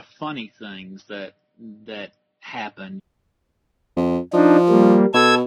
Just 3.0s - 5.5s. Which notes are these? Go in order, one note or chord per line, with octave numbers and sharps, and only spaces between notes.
F2
F3 D4 D#4
G3 A#3
B2 A4 E6 G#6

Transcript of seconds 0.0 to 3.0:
of funny things that that happened.